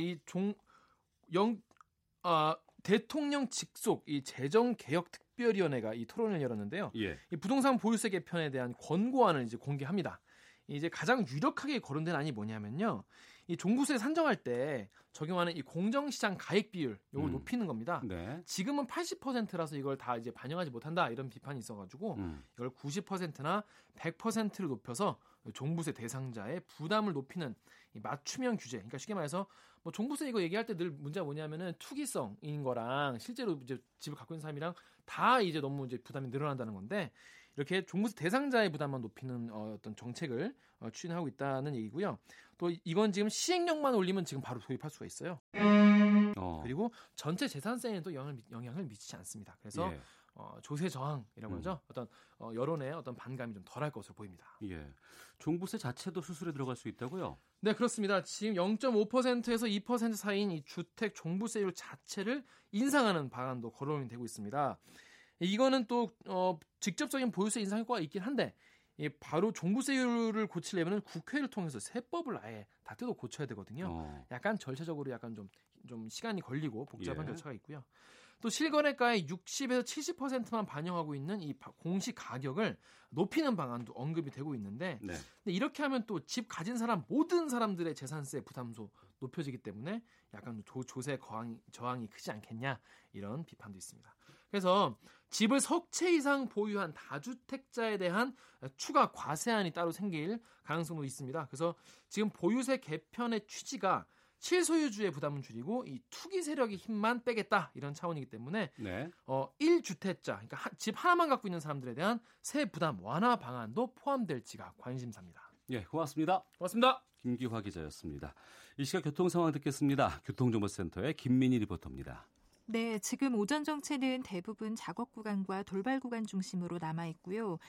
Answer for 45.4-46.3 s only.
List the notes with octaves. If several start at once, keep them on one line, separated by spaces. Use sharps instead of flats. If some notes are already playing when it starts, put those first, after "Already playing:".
G#3